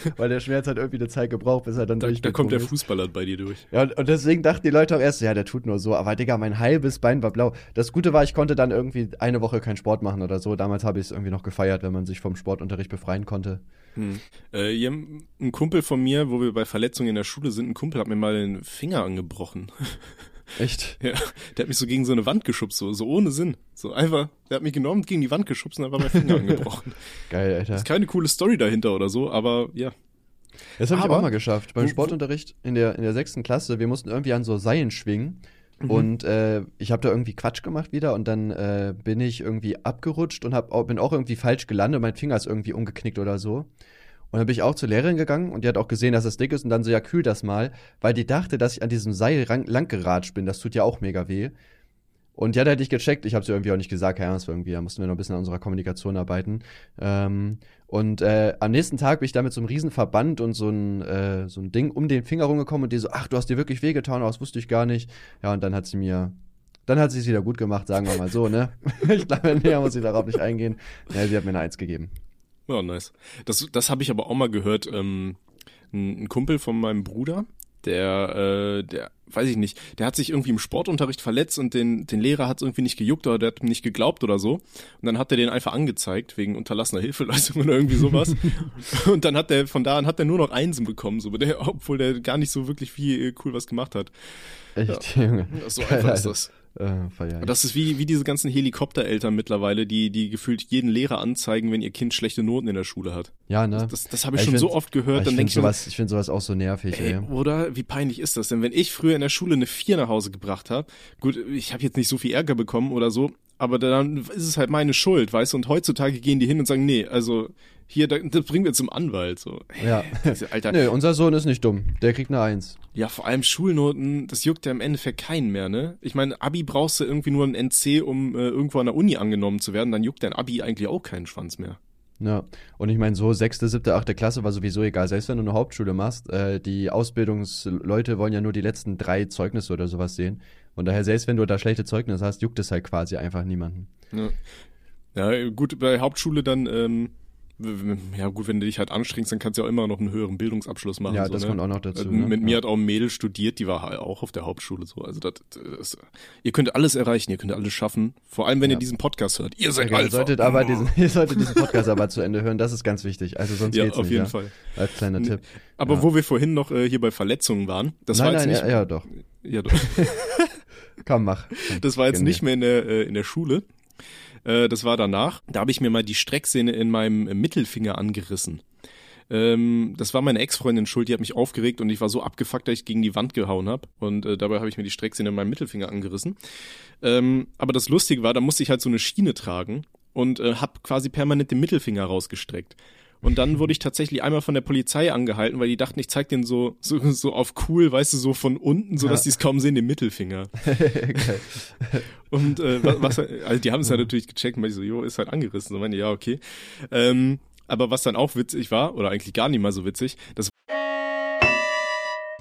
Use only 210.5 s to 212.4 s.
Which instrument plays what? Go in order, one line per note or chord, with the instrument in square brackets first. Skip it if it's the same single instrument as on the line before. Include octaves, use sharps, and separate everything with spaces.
[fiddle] C#4 [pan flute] D#5
[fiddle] D5 B5 [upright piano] E7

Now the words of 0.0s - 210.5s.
weil der Schmerz hat irgendwie eine Zeit gebraucht, bis er dann da, Da kommt der Fußballer bei dir durch. Ja, und, und deswegen dachten die Leute auch erst, ja, der tut nur so. Aber Digga, mein halbes Bein war blau. Das Gute war, ich konnte dann irgendwie eine Woche keinen Sport machen oder so. Damals habe ich es irgendwie noch gefeiert, wenn man sich vom Sportunterricht befreien konnte. Hm. Äh, ein Kumpel von mir, wo wir bei Verletzungen in der Schule sind, ein Kumpel hat mir mal den Finger angebrochen. Echt? Ja, der hat mich so gegen so eine Wand geschubst, so, so ohne Sinn. So einfach, der hat mich genommen, gegen die Wand geschubst und dann war mein Finger angebrochen. Geil, Alter. Ist keine coole Story dahinter oder so, aber ja. Das habe ich auch mal geschafft. Beim Sportunterricht in der, in der sechsten Klasse, wir mussten irgendwie an so Seilen schwingen. Mhm. Und äh, ich habe da irgendwie Quatsch gemacht wieder und dann äh, bin ich irgendwie abgerutscht und hab, bin auch irgendwie falsch gelandet. Mein Finger ist irgendwie umgeknickt oder so. Und dann bin ich auch zur Lehrerin gegangen und die hat auch gesehen, dass es dick ist und dann so, ja, kühl das mal, weil die dachte, dass ich an diesem Seil lang geratscht bin. Das tut ja auch mega weh. Und ja, da hätte ich gecheckt, ich habe es irgendwie auch nicht gesagt, keine Ahnung, es war irgendwie, da mussten wir noch ein bisschen an unserer Kommunikation arbeiten. Ähm, und äh, am nächsten Tag bin ich da mit so einem riesen Verband und so ein, äh, so ein Ding um den Finger rumgekommen und die so, ach, du hast dir wirklich wehgetan, aber das wusste ich gar nicht. Ja, und dann hat sie mir, dann hat sie es wieder gut gemacht, sagen wir mal so, ne? ich glaube, näher muss ich darauf nicht eingehen. Ja, sie hat mir eine Eins gegeben. Ja, nice. Das, das habe ich aber auch mal gehört. Ähm, ein Kumpel von meinem Bruder, der, äh, der, weiß ich nicht, der hat sich irgendwie im Sportunterricht verletzt und den, den Lehrer hat es irgendwie nicht gejuckt oder der hat nicht geglaubt oder so. Und dann hat er den einfach angezeigt wegen unterlassener Hilfeleistung oder irgendwie sowas. und dann hat der, von da an hat er nur noch Einsen bekommen, so, der, obwohl der gar nicht so wirklich viel äh, cool was gemacht hat. Echt, ja. Junge. So einfach ist das. Äh, das ist wie, wie diese ganzen Helikoptereltern mittlerweile, die, die gefühlt jeden Lehrer anzeigen, wenn ihr Kind schlechte Noten in der Schule hat. Ja, ne? Das, das, das habe ich, ich schon so oft gehört. Ich finde sowas, ich find sowas auch so nervig, ey. ey. Oder wie peinlich ist das denn? Wenn ich früher in der Schule eine Vier nach Hause gebracht habe, gut, ich habe jetzt nicht so viel Ärger bekommen oder so, aber dann ist es halt meine Schuld, weißt du? Und heutzutage gehen die hin und sagen, nee, also hier, das bringen wir zum Anwalt. So. Ja. Alter. nee, unser Sohn ist nicht dumm. Der kriegt eine Eins. Ja, vor allem Schulnoten, das juckt ja im Endeffekt keinen mehr, ne? Ich meine, Abi brauchst du irgendwie nur ein NC, um äh, irgendwo an der Uni angenommen zu werden, dann juckt dein Abi eigentlich auch keinen Schwanz mehr. Ja, und ich meine, so sechste, siebte, achte Klasse war sowieso egal. Selbst wenn du eine Hauptschule machst, äh, die Ausbildungsleute wollen ja nur die letzten drei Zeugnisse oder sowas sehen. Und daher, selbst wenn du da schlechte Zeugnisse hast, juckt es halt quasi einfach niemanden. Ja, ja gut, bei Hauptschule dann, ähm, ja gut, wenn du dich halt anstrengst, dann kannst du ja auch immer noch einen höheren Bildungsabschluss machen. Ja, so, das ne? kommt auch noch dazu. Also, ne? Mit ja. mir hat auch ein Mädel studiert, die war halt auch auf der Hauptschule so. Also das, das, ihr könnt alles erreichen, ihr könnt alles schaffen. Vor allem, wenn ja. ihr diesen Podcast hört. Ihr seid ja, Ihr solltet aber diesen, ihr solltet diesen Podcast aber zu Ende hören. Das ist ganz wichtig. Also sonst ja, geht's auf nicht. jeden ja? Fall. Als kleiner Tipp. Aber wo wir vorhin noch äh, hier bei Verletzungen waren, das nein, war jetzt nein, nicht. Ja, ja doch. Ja, doch. Komm, mach. Das war jetzt nicht mehr in der äh, in der Schule. Äh, das war danach. Da habe ich mir mal die Strecksehne in meinem Mittelfinger angerissen. Ähm, das war meine Ex-Freundin schuld, die hat mich aufgeregt und ich war so abgefuckt, dass ich gegen die Wand gehauen habe. Und äh, dabei habe ich mir die Strecksehne in meinem Mittelfinger angerissen. Ähm, aber das Lustige war, da musste ich halt so eine Schiene tragen und äh, habe quasi permanent den Mittelfinger rausgestreckt. Und dann wurde ich tatsächlich einmal von der Polizei angehalten, weil die dachten, ich zeig den so, so, so auf cool, weißt du, so von unten, so dass die es kaum sehen, den Mittelfinger. und äh, was, also die haben es ja natürlich gecheckt, weil ich so, jo, ist halt angerissen. So meine, ja, okay. Ähm, aber was dann auch witzig war, oder eigentlich gar nicht mal so witzig, das